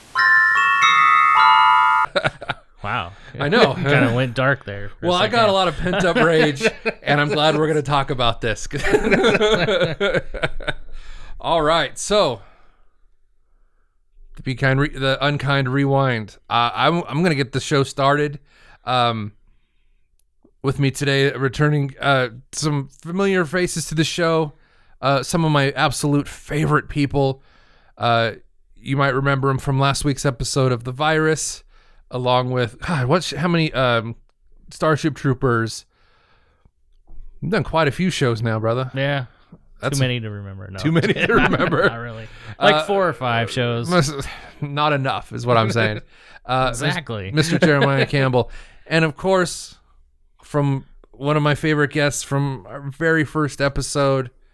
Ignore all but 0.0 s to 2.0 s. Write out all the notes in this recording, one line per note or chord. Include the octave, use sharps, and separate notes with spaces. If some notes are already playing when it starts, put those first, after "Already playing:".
C6 E6 F6 G6 A6 A#6
C#6 E7
D#6 E6 C7 C#7
B6
A5 B5 D6 F6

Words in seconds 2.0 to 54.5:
Wow. I know. kind of went dark there. Well, I got a lot of pent up rage, and I'm glad we're going to talk about this. All right, so the be kind, re- the unkind rewind. Uh, I'm I'm going to get the show started. Um, with me today, returning uh, some familiar faces to the show. Uh, some of my absolute favorite people. Uh, you might remember them from last week's episode of the virus, along with God, what's how many um, Starship Troopers. We've done quite a few shows now, brother. Yeah. That's too many to remember. No. too many to remember. Not really. Like Uh, four or five shows. Not enough is what I'm saying. Uh, Exactly. Mr. Jeremiah Campbell, and of course, from one of my favorite guests from our very first episode,